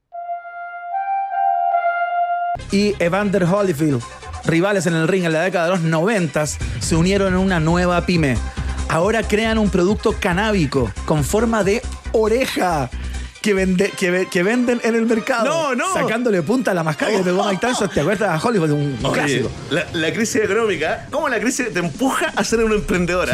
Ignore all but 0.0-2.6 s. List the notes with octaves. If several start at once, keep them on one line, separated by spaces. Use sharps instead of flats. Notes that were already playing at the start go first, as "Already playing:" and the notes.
F5
G5
F5
F5
F5